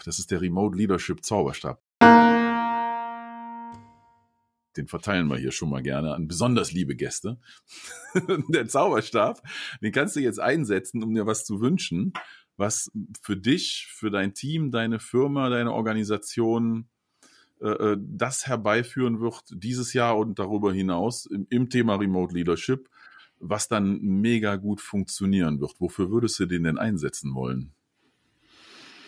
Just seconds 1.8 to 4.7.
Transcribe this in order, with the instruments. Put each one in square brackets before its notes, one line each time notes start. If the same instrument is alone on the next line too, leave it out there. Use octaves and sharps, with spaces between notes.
[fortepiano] A#3 F#6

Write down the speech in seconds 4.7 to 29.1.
Den verteilen wir hier schon mal gerne an besonders liebe Gäste. der Zauberstab, den kannst du jetzt einsetzen, um dir was zu wünschen, was für dich, für dein Team, deine Firma, deine Organisation äh, äh, das herbeiführen wird dieses Jahr und darüber hinaus im, im, Thema Remote Leadership, was dann mega gut funktionieren wird. Wofür würdest du den denn einsetzen wollen?